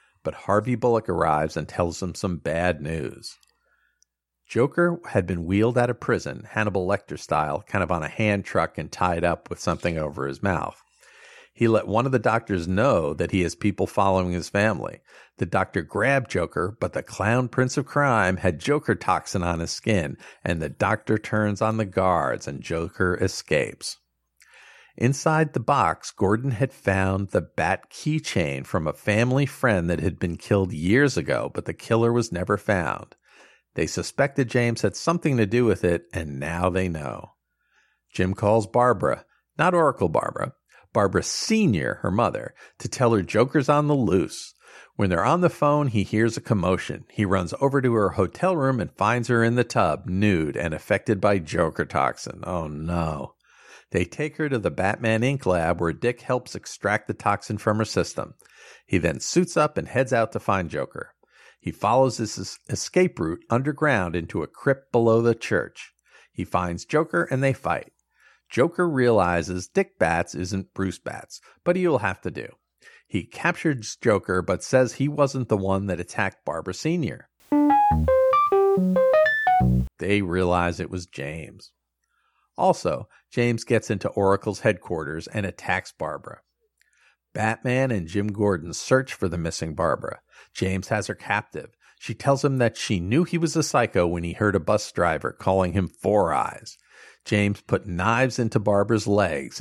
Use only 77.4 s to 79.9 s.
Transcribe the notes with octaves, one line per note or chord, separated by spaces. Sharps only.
D4
G#5
D#2
C5
D6
G4
F#3
C5
D#5
A6
F#5
B1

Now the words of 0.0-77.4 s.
but Harvey Bullock arrives and tells him some bad news. Joker had been wheeled out of prison, Hannibal Lecter style, kind of on a hand truck and tied up with something over his mouth. He let one of the doctors know that he has people following his family. The doctor grabbed Joker, but the clown prince of crime had Joker toxin on his skin, and the doctor turns on the guards and Joker escapes. Inside the box, Gordon had found the bat keychain from a family friend that had been killed years ago, but the killer was never found. They suspected James had something to do with it, and now they know. Jim calls Barbara, not Oracle Barbara, Barbara Sr., her mother, to tell her Joker's on the loose. When they're on the phone, he hears a commotion. He runs over to her hotel room and finds her in the tub, nude and affected by Joker toxin. Oh no. They take her to the Batman Inc. lab where Dick helps extract the toxin from her system. He then suits up and heads out to find Joker. He follows his escape route underground into a crypt below the church. He finds Joker and they fight. Joker realizes Dick Bats isn't Bruce Bats, but he'll have to do. He captures Joker but says he wasn't the one that attacked Barbara Sr.